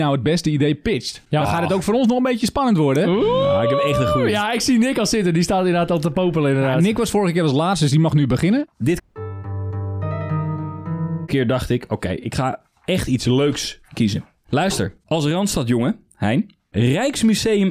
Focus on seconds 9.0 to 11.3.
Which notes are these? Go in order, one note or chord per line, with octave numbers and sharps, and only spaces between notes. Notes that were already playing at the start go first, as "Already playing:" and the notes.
G2 A4
G2
G2
D#3 D#5
E5
D#5
D#3
D#3
E3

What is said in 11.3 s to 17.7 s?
keer dacht ik, oké, ik ga echt iets leuks kiezen. Luister, als Randstadjongen, Hein, Rijksmuseum